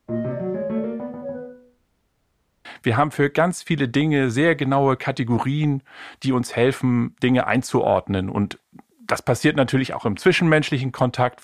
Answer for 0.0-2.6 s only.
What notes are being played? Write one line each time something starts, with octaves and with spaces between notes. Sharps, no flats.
A#2 D#5
C3
D5
F#3
G#3 C#5
A3
C#5
D5
A#3
B3 D5
B3
C#5
B3
B4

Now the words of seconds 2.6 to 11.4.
wir haben für ganz viele Dinge sehr genaue Kategorien, die uns helfen, Dinge einzuordnen. Und das passiert natürlich auch im zwischenmenschlichen Kontakt.